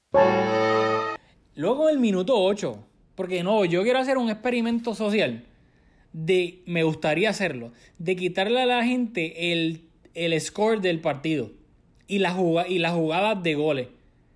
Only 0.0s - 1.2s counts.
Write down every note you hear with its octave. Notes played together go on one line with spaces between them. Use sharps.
A2 G3 F#4 C#5 G#5 A5
A4 D#5